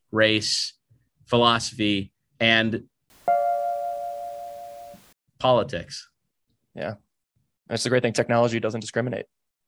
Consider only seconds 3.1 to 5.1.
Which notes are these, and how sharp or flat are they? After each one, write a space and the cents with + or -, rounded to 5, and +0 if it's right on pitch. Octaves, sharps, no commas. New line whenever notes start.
D5 -30 F5 +0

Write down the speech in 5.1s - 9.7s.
politics. Yeah. That's the great thing. Technology doesn't discriminate.